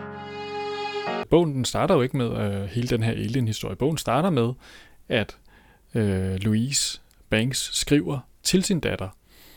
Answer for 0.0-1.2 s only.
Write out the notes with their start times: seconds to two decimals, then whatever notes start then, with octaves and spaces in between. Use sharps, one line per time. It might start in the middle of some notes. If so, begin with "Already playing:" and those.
Already playing: F#2 C#3 G#3
0.15 G#4
1.07 F#3 A#3 F#4 D#5